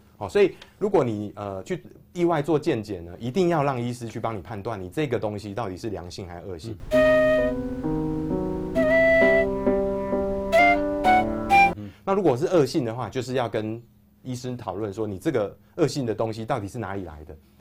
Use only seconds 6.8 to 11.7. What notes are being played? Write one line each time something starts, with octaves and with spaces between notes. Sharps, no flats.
C3 D#5
B3
D#3
F#3
C3 E5
D#5
E5
G3
G3
G3
E5
D4 F5
A2 F#5
F3 G5